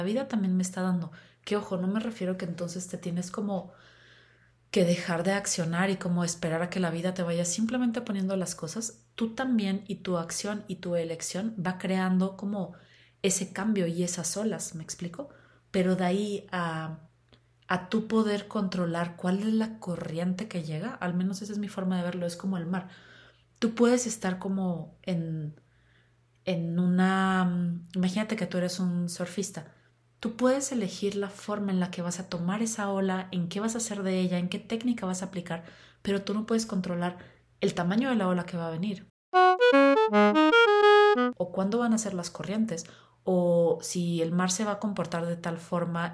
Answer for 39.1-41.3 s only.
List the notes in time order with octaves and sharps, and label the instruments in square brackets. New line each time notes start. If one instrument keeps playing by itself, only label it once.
[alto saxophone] F#4
B4
C#4
A4
G#3
D#4
A#4
G#4
G#4
B3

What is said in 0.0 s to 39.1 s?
vida también me está dando, Que ojo, no me refiero que entonces te tienes como que dejar de accionar y como esperar a que la vida te vaya simplemente poniendo las cosas, tú también y tu acción y tu elección va creando como ese cambio y esas olas, ¿me explico? Pero de ahí a, a tu poder controlar cuál es la corriente que llega, al menos esa es mi forma de verlo, es como el mar. Tú puedes estar como en, en una... Imagínate que tú eres un surfista Tú puedes elegir la forma en la que vas a tomar esa ola, en qué vas a hacer de ella, en qué técnica vas a aplicar, pero tú no puedes controlar el tamaño de la ola que va a venir,